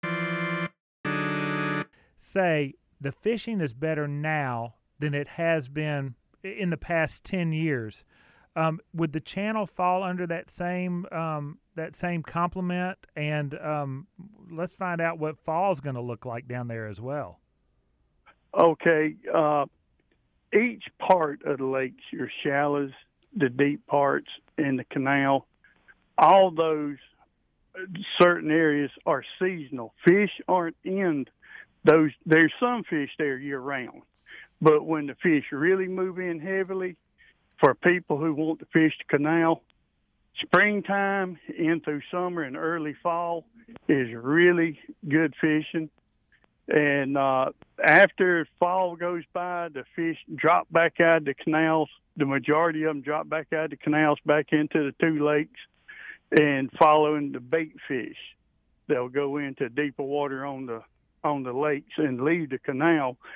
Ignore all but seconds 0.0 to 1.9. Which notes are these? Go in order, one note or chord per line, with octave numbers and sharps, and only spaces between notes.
E3 F3 D5 C6
D3 F#3 D4 D#4 G#4 A4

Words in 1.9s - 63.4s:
say the fishing is better now than it has been in the past 10 years. Um, would the channel fall under that same um, that same compliment? And um, let's find out what fall's going to look like down there as well. Okay, uh, each part of the lakes, your shallows, the deep parts, and the canal, all those certain areas are seasonal. Fish aren't in those. There's some fish there year round, but when the fish really move in heavily, for people who want to fish the canal, springtime in through summer and early fall is really good fishing. And uh, after fall goes by, the fish drop back out of the canals. The majority of them drop back out of the canals back into the two lakes, and following the bait fish, they'll go into deeper water on the on the lakes and leave the canal.